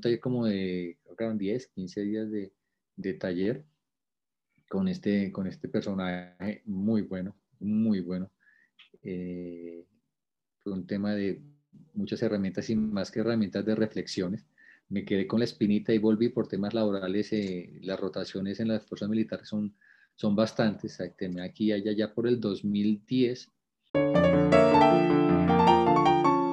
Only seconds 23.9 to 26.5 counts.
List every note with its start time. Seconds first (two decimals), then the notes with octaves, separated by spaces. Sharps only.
23.94 D3 C#5
24.14 F2 D5
24.24 C#5
24.33 D3
24.52 A#3 C#5 E5
24.71 D3 A5
24.81 E5 G5
24.90 F3
25.10 D3
25.29 F2
25.48 A#3 G5
25.59 A5
25.67 F3 G5 A#5
25.86 D3 F5 A5
25.96 C#6
26.06 F3 G5 A#5
26.24 C#4 A5 C#6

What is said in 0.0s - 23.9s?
un taller como de, creo que eran 10, 15 días de, de taller con este, con este personaje muy bueno, muy bueno. Eh, fue un tema de muchas herramientas y más que herramientas de reflexiones. Me quedé con la espinita y volví por temas laborales. Eh, las rotaciones en las fuerzas militares son, son bastantes. Aquí allá, ya por el 2010